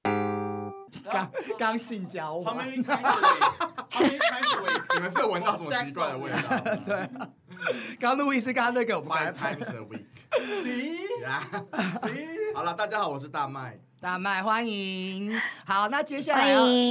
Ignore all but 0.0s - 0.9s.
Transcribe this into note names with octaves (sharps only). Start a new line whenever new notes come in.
G#2 G4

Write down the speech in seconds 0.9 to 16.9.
刚刚性交旁往，边开着尾，旁边开始，你们是有闻到什么奇怪的味道吗？对，刚录音是刚刚那个我们，Five times a week。See，好了，大家好，我是大麦。大麦欢迎。好，那接下来要